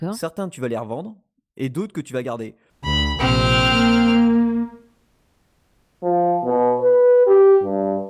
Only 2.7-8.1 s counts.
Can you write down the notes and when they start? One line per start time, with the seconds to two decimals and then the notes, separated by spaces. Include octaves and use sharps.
2.84 D2 B5
3.19 A#1 C3 C4 F6
3.72 A#3
6.03 F3
6.43 B2
6.80 B4
7.27 G4
7.63 G2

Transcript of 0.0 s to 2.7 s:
certains, tu vas les revendre, et d'autres que tu vas garder.